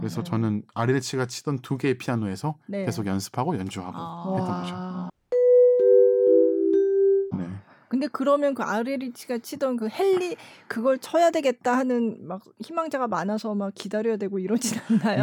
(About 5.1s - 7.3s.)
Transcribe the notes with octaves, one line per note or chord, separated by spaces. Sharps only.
B4
G4
E4
G4